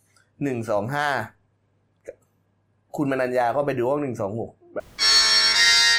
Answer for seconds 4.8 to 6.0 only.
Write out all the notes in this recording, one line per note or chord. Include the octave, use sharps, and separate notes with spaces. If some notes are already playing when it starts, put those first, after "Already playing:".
G#3 D#4 F4 G4 A4 C#6
G#4 C5 F5 G5 A#5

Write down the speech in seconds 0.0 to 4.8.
หนึ่งสองห้าคุณมนัญญาก็ไปดูห้องหนึ่งสองหก